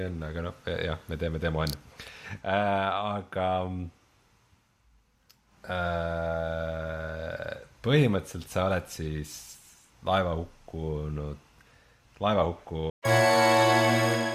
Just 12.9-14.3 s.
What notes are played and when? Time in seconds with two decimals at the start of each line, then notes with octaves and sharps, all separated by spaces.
13.05 A#2 E4 A#4 C#5 F#5 A5 G#6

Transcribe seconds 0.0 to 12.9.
on, aga noh, jah, me teeme demo enne äh,. aga äh, põhimõtteliselt sa oled siis laeva hukkunud, laevahukku